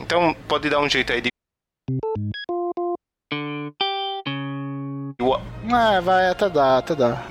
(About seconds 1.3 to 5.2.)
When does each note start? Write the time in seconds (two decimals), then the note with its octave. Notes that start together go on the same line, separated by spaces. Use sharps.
1.88 C3
2.03 A4
2.16 G#2
2.34 G#6
2.49 F4
2.77 F4
3.32 D3
3.81 G4
4.27 C#3